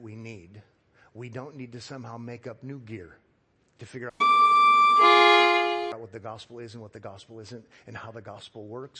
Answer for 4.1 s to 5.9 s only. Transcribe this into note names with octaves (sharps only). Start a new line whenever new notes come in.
D6
F4 G#4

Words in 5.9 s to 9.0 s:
out what the gospel is and what the gospel isn't and how the gospel works,